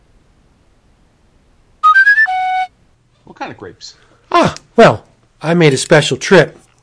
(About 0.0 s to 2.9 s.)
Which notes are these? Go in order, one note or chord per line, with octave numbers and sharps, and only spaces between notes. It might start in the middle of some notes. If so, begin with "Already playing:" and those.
D#6
G6
G#6
A6
F#5